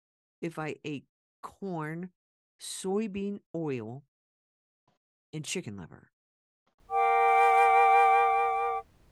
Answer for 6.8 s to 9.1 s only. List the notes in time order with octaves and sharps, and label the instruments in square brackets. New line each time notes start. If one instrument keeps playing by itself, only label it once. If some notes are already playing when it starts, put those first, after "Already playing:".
[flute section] A#4 F5 G5 D6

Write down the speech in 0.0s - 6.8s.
if I ate corn, soybean oil, and chicken liver.